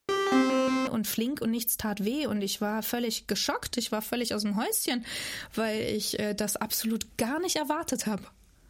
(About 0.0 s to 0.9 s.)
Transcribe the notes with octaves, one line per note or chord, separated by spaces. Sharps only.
G4
C4